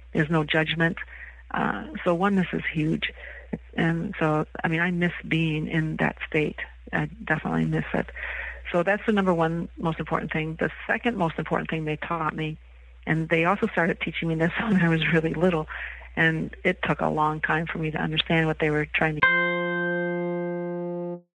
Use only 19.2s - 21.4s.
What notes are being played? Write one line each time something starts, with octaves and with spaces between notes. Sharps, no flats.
F3 C5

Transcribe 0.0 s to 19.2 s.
there's no judgment. Uh, so oneness is huge. And so, I mean, I miss being in that state. I definitely miss it. So that's the number one most important thing. The second most important thing they taught me and they also started teaching me this when I was really little. And it took a long time for me to understand what they were trying to